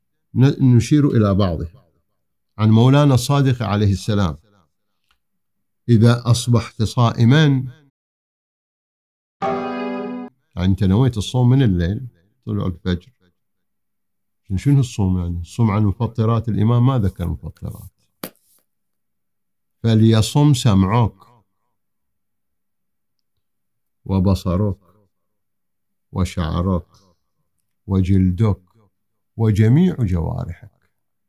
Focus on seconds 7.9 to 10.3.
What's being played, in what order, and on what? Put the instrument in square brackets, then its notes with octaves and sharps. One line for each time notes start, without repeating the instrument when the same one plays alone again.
[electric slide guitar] G3 [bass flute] B3 [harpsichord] G4 C#5 E5 [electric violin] G#4